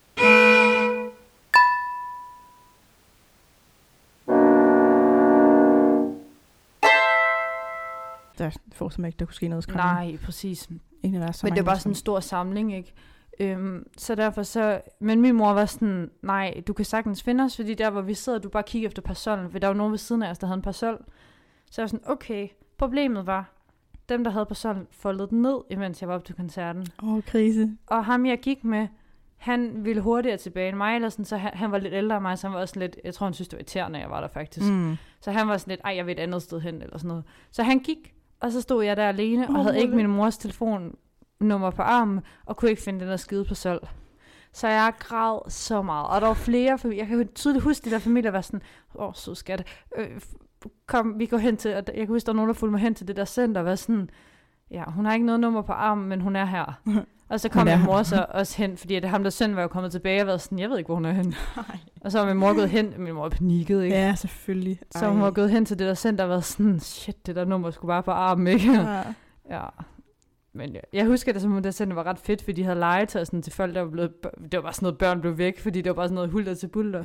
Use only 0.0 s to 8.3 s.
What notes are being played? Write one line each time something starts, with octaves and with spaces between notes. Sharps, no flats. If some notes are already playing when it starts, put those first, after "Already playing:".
A3 B4
B5 A6
F#2 B2 D#3 A#3 D4
C5 E5 A5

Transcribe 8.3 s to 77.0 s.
Der får som ikke, der kunne ske noget skræmmende. Nej, præcis. Ikke, der er så Men det var bare sådan en stor samling, ikke? Øhm, så derfor så... Men min mor var sådan, nej, du kan sagtens finde os, fordi der, hvor vi sidder, du bare kigger efter parsollen, for der var nogen ved siden af os, der havde en parasol. Så jeg var sådan, okay. Problemet var, dem, der havde parsollen, foldede den ned, imens jeg var op til koncerten. Åh, oh, krise. Og ham, jeg gik med, han ville hurtigere tilbage end mig, eller sådan, så han, han var lidt ældre end mig, så han var også lidt, jeg tror, han synes, det var irriterende, at jeg var der faktisk. Mm. Så han var sådan lidt, ej, jeg vil et andet sted hen, eller sådan noget. Så han gik, og så stod jeg der alene, og havde ikke min mors telefonnummer på armen, og kunne ikke finde den der skide på sol. Så jeg græd så meget. Og der var flere familier. Jeg kan tydeligt huske, de der familier var sådan, åh, oh, så skat. Øh, kom, vi går hen til, og jeg kan huske, der var nogen, der fulgte mig hen til det der center, og var sådan, ja, hun har ikke noget nummer på armen, men hun er her. Og så kom min mor så også hen, fordi at ham der søn var jo kommet tilbage og været sådan, jeg ved ikke, hvor hun er hen. Og så var min mor gået hen, min mor panikket, ikke? Ja, selvfølgelig. Så hun var gået hen til det der center og været sådan, shit, det der nummer skulle bare på armen, ikke? Ja. ja. Men jeg, jeg husker det som om, det center var ret fedt, fordi de havde legetøj sådan, til folk, der var blevet, det var bare sådan noget, børn blev væk, fordi det var bare sådan noget hulter til bulter.